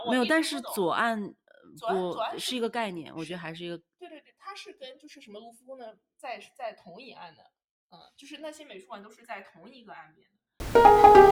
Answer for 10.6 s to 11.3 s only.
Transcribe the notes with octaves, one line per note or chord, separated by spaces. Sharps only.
A#4
G#4
G#4
G4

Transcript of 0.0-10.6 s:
没有，但是左岸左岸左岸是一个概念，我觉得还是一个。对对对，它是跟就是什么卢浮宫呢，在在同一岸的，嗯，就是那些美术馆都是在同一个岸边的。